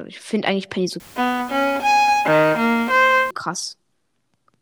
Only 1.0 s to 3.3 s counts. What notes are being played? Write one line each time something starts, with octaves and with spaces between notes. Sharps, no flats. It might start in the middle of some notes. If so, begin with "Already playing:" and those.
B3
C#4
G#5
D#3
A#3
C5